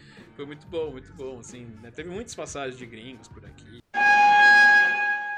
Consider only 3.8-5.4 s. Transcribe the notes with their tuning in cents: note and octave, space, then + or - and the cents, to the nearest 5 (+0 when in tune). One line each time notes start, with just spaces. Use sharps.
G#5 -10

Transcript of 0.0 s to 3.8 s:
Foi muito bom, muito bom, assim. né? Teve muitas passagens de gringos por aqui.